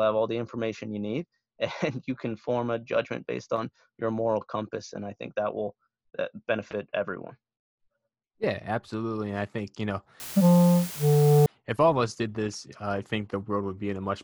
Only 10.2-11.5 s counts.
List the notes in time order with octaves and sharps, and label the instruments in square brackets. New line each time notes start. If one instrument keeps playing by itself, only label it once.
[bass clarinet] G3
F3
D3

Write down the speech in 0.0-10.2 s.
have all the information you need and you can form a judgment based on your moral compass. And I think that will uh, benefit everyone. Yeah, absolutely. And I think, you know,